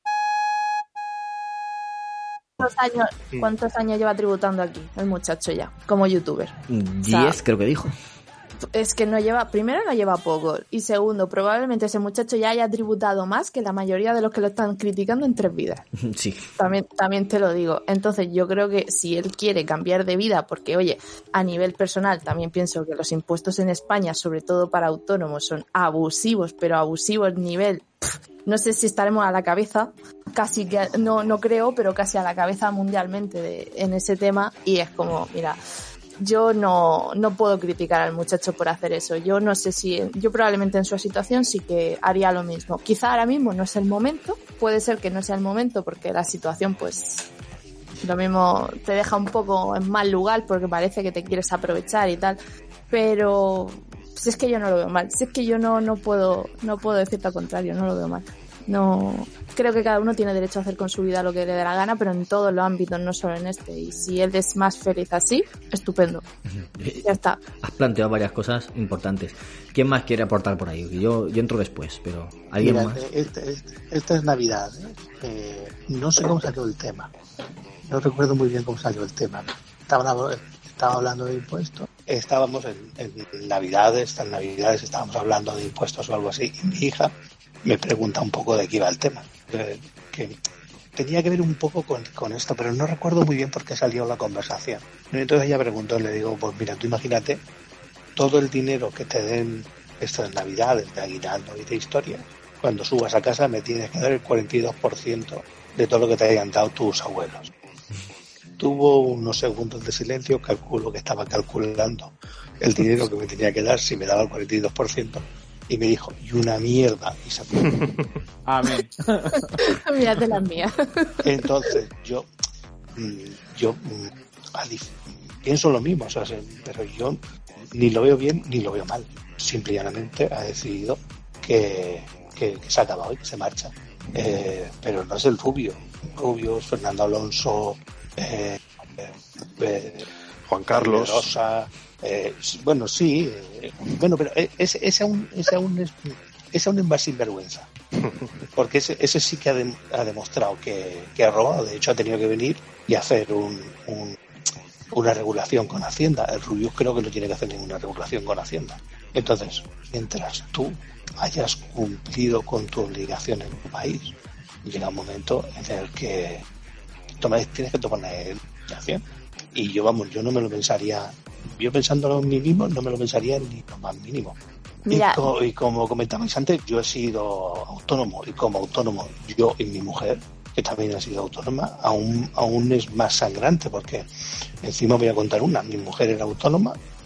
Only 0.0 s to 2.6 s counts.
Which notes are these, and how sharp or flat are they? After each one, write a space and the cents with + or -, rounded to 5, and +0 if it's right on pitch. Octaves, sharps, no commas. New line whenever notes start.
G#5 +15
G#5 +0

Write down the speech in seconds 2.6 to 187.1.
¿cuántos años, ¿cuántos años lleva tributando aquí el muchacho ya, como youtuber? Diez, creo que dijo. Es que no lleva, primero no lleva poco y segundo, probablemente ese muchacho ya haya tributado más que la mayoría de los que lo están criticando en tres vidas. Sí. También, también te lo digo. Entonces yo creo que si él quiere cambiar de vida, porque oye, a nivel personal también pienso que los impuestos en España, sobre todo para autónomos, son abusivos, pero abusivos nivel, pff, no sé si estaremos a la cabeza, casi que, no, no creo, pero casi a la cabeza mundialmente de- en ese tema y es como, mira, yo no, no puedo criticar al muchacho por hacer eso. Yo no sé si, yo probablemente en su situación sí que haría lo mismo. Quizá ahora mismo no es el momento, puede ser que no sea el momento porque la situación pues lo mismo te deja un poco en mal lugar porque parece que te quieres aprovechar y tal, pero si es que yo no lo veo mal, si es que yo no, no puedo, no puedo decirte al contrario, no lo veo mal. No, creo que cada uno tiene derecho a hacer con su vida lo que le dé la gana, pero en todos los ámbitos, no solo en este. Y si él es más feliz así, estupendo. Ya está. Has planteado varias cosas importantes. ¿Quién más quiere aportar por ahí? Yo, yo entro después, pero ¿alguien Mira, más? este- este- esta es Navidad. ¿eh? Eh, no sé cómo salió el tema. No recuerdo muy bien cómo salió el tema. Estaba, hablando- estaba hablando de impuestos. Estábamos en, en Navidades, estas Navidades estábamos hablando de impuestos o algo así. Y mi hija me pregunta un poco de qué iba el tema. Eh, que tenía que ver un poco con, con esto, pero no recuerdo muy bien por qué salió la conversación. Entonces ella preguntó, le digo, pues mira, tú imagínate todo el dinero que te den estas navidades de aguinaldo y de historia, cuando subas a casa me tienes que dar el 42% de todo lo que te hayan dado tus abuelos. Tuvo unos segundos de silencio, calculo que estaba calculando el dinero que me tenía que dar si me daba el 42%, y me dijo, y una mierda, y se fue. Amén. Mírate las mías. Entonces, yo, mm, yo mm, pienso lo mismo, o sea, se- pero yo ni lo veo bien ni lo veo mal. Simple y llanamente ha decidido que, que, que se ha acabado y que se marcha. Eh, pero no es el Rubio. Rubio, Fernando Alonso, eh, eh, Juan Carlos. Rosa, eh, bueno, sí, eh, bueno, pero ese, ese aún, ese aún es, aún es más sinvergüenza. Porque ese, ese sí que ha, dem- ha demostrado que, que ha robado. De hecho, ha tenido que venir y hacer un, un, una regulación con Hacienda. El Rubius creo que no tiene que hacer ninguna regulación con Hacienda. Entonces, mientras tú hayas cumplido con tu obligación en tu país, llega un momento en el que toma- tienes que tomar acción. Y yo, vamos, yo no me lo pensaría, yo pensándolo en mí mismo, no me lo pensaría ni lo más mínimo. Mira. Y, co- y como comentabais antes, yo he sido autónomo y como autónomo, yo y mi mujer, que también ha sido autónoma, aún, aún es más sangrante porque encima voy a contar una, mi mujer era autónoma